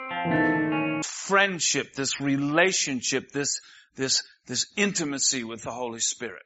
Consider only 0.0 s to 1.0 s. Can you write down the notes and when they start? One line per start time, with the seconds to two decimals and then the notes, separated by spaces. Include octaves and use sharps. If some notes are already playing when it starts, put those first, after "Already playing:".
Already playing: C4
0.11 F3
0.25 E3
0.31 D#3 A3
0.52 A#2
0.72 C#4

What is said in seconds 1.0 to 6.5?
friendship, this relationship, this, this, this intimacy with the Holy Spirit.